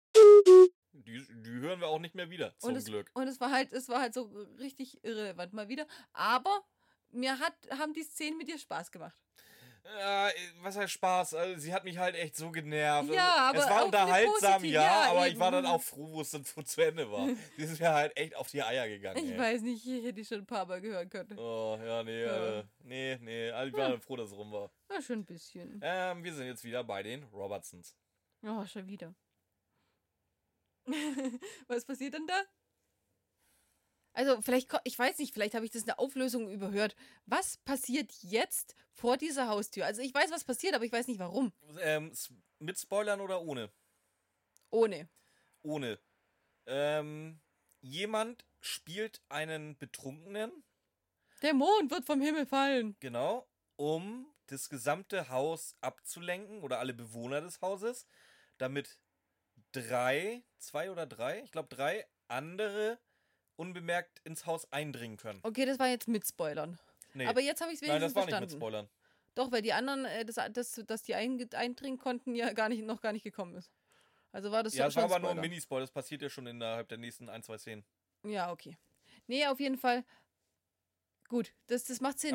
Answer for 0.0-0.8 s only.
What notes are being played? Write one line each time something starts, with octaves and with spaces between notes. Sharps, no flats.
A4
G#4
F#4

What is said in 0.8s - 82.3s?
Die, die hören wir auch nicht mehr wieder, zum und es, Glück. Und es war halt, es war halt so richtig irrelevant mal wieder. Aber mir hat, haben die Szenen mit dir Spaß gemacht. Ja, was heißt Spaß? Also, sie hat mich halt echt so genervt. Ja, aber es war unterhaltsam, positive- ja, ja, aber ich eben. war dann auch froh, wo es dann zu Ende war. Die ist mir halt echt auf die Eier gegangen. Ich ey. weiß nicht, ich hätte die schon ein paar Mal hören können. Oh, ja, nee, Ja. Äh, nee, nee. Also ich war dann froh, dass es rum war. Na, schon ein bisschen. Ähm, wir sind jetzt wieder bei den Robertsons. Oh, schon wieder. Was passiert denn da? Also, vielleicht, ich weiß nicht, vielleicht habe ich das in der Auflösung überhört. Was passiert jetzt vor dieser Haustür? Also, ich weiß, was passiert, aber ich weiß nicht warum. Ähm, mit Spoilern oder ohne? Ohne. Ohne. Ähm, jemand spielt einen Betrunkenen, Der Mond wird vom Himmel fallen. genau, um das gesamte Haus abzulenken oder alle Bewohner des Hauses, damit drei, zwei oder drei, ich glaube drei andere unbemerkt ins Haus eindringen können. Okay, das war jetzt mit Spoilern. Nee. Aber jetzt habe ich es Nein, wenigstens das war nicht verstanden. mit Spoilern. Doch, weil die anderen, äh, das, das, dass die ein, eindringen konnten, ja gar nicht, noch gar nicht gekommen ist. Also war das Ja, schon war aber nur ein Spoiler. Minispoiler, das passiert ja schon innerhalb der nächsten ein, zwei Szenen. Ja, okay. Nee, auf jeden Fall. Gut, das, das macht Sinn.